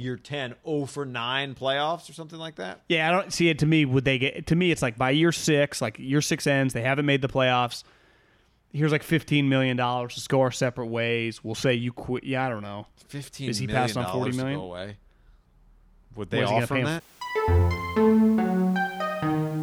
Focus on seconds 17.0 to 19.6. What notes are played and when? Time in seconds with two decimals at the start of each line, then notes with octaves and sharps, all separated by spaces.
17.21 B5
17.35 A4
17.48 F2
17.71 C6
17.96 A3
18.38 F#3
18.76 G5
19.00 D#5
19.22 D#3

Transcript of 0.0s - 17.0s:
Year 10, 0 for 9 playoffs or something like that. Yeah, I don't see it. To me, would they get? To me, it's like by year six, like year six ends, they haven't made the playoffs. Here's like fifteen million dollars. Let's go our separate ways. We'll say you quit. Yeah, I don't know. Fifteen Is he million passed on 40 dollars to go away. Would What, they is he gonna offer pay him that?